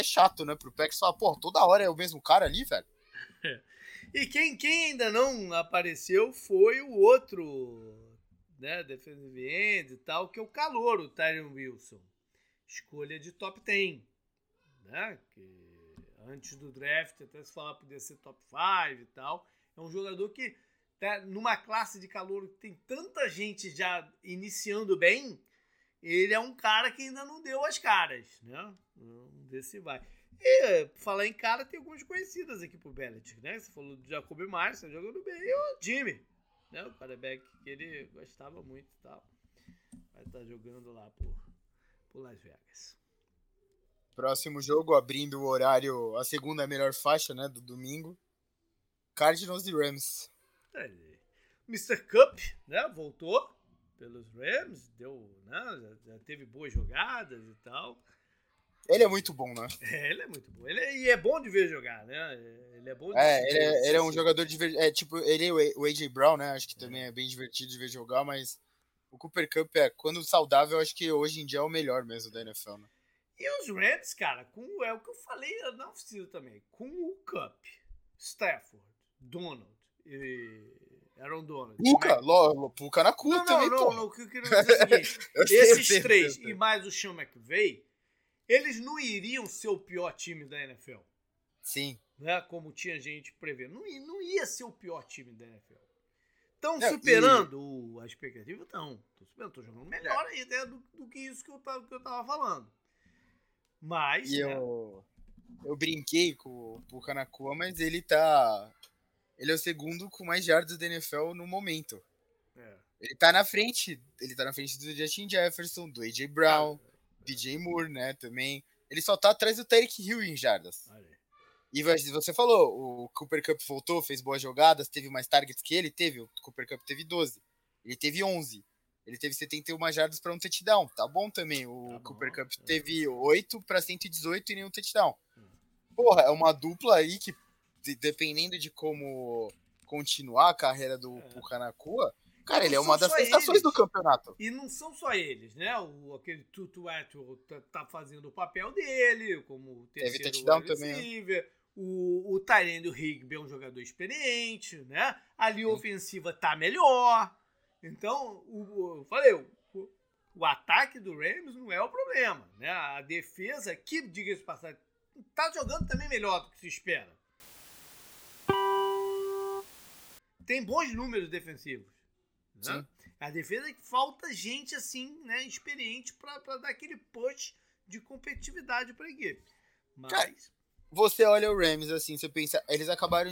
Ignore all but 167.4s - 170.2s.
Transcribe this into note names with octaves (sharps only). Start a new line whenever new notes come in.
G4 B5